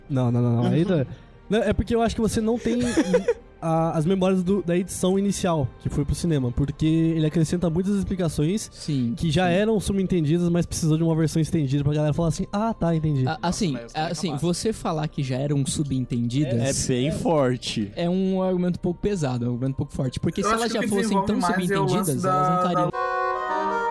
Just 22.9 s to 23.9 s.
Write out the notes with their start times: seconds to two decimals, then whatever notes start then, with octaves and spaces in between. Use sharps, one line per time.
22.93 F#4 B4 C5
23.35 D#5
23.49 G3 D#4 D5
23.70 A#4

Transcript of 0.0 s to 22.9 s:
Não, não, não, não. Aí tá- Não, É porque eu acho que você não tem a- as memórias do- da edição inicial que foi pro cinema, porque ele acrescenta muitas explicações Sim. que já eram subentendidas, mas precisou de uma versão estendida pra galera falar assim: ah, tá, entendi. A- assim, caras assim, você falar que já eram É subentendidas bem forte. é um argumento um pouco pesado, é um argumento um pouco forte. Porque Eu se elas já fossem tão é subentendidas, elas não da, da estariam.